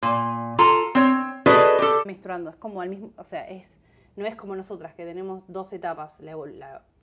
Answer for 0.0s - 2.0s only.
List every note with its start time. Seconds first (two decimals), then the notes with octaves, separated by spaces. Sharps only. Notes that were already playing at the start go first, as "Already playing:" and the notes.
0.03 A#2
0.59 F4 A4 A#5
0.95 C4 C#5
1.46 F#4 G#4 A4 B4 D5 D#5
1.79 G4 A4